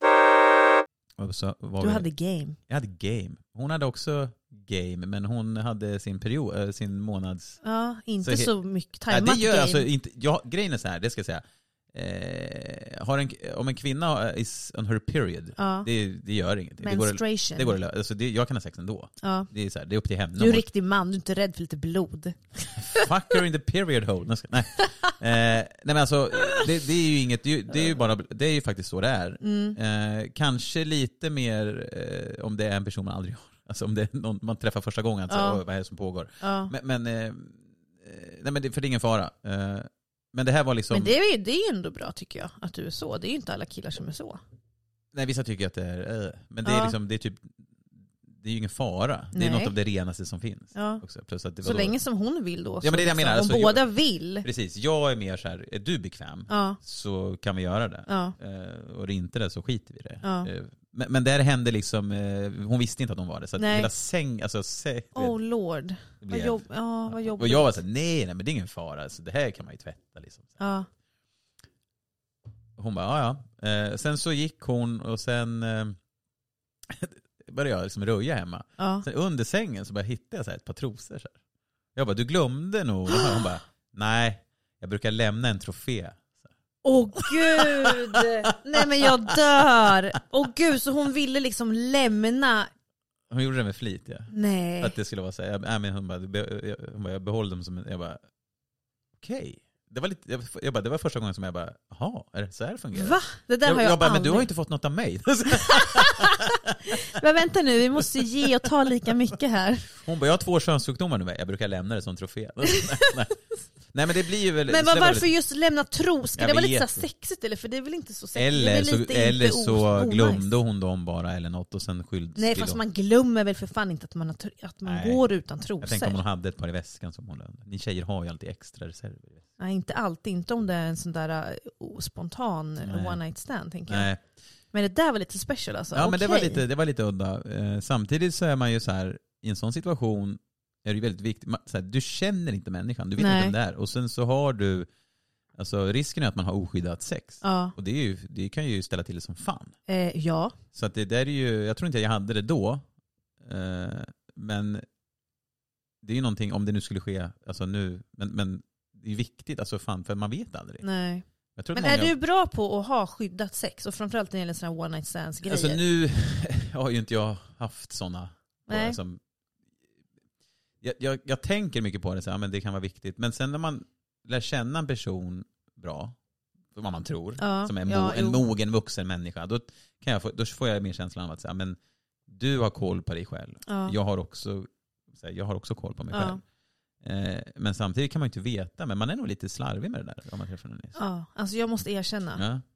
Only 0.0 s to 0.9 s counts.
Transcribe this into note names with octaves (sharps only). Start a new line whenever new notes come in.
D#4 G4 A#4 C5 C#5